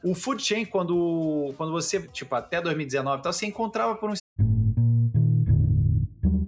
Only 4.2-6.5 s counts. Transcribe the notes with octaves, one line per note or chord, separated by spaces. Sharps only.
G1 A2
A#2
A#2 D#3
G1 E2 A2 D3
D#2 F#3 G3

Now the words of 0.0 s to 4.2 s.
O Food Chain, quando, quando você, tipo, até 2019 e tal, você encontrava por uns